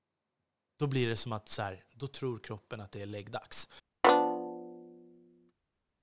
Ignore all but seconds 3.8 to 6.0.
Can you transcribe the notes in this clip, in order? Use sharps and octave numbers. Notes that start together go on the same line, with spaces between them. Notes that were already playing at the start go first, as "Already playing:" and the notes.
F3 B3 D4